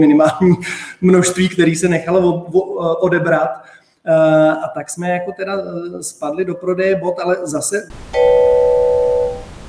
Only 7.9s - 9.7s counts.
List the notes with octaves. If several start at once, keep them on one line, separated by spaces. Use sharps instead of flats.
B4 C#5 D#5 G5 A5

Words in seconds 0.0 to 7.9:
minimální množství, který se nechalo odebrat. A tak jsme jako teda spadli do prodeje bot, ale zase